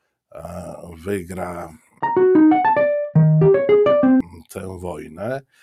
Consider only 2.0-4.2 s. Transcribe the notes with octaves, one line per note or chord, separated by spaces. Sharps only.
A#5
F#4
D#4
F#5
A5
D5
D#3
G4
C#5
G#4
D5
C4